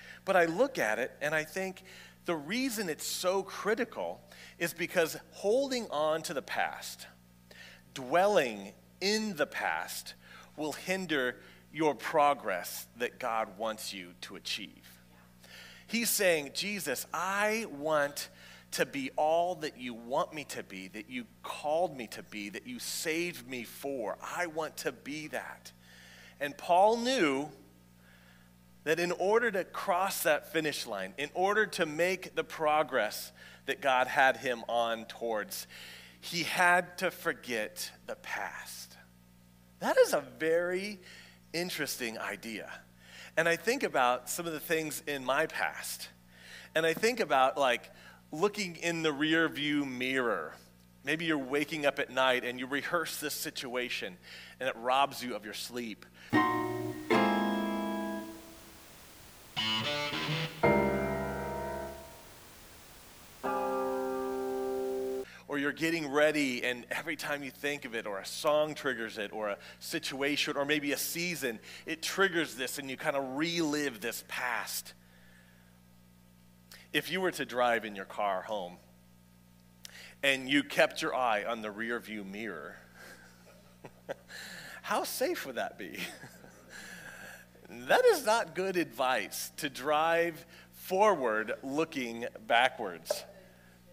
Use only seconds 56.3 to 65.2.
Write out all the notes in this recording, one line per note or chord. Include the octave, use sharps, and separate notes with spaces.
A#2 D#4 F#4 C6
G#3 A#3 C4 E4 F4 A4
A2 B5
A4 D5
D#4 G4
D#3 B4
C#2 G3 E4 A#4 E5 C7
C3 G3 G#5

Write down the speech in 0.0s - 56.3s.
But I look at it and I think the reason it's so critical is because holding on to the past, dwelling in the past, will hinder your progress that God wants you to achieve. He's saying, Jesus, I want to be all that you want me to be, that you called me to be, that you saved me for. I want to be that. And Paul knew that in order to cross that finish line, in order to make the progress that God had him on towards, he had to forget the past. That is a very interesting idea. And I think about some of the things in my past. And I think about like looking in the rear view mirror. Maybe you're waking up at night and you rehearse this situation and it robs you of your sleep.